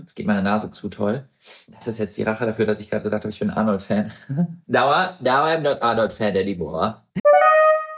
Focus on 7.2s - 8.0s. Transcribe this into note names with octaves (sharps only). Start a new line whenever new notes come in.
D5
F#5
D#5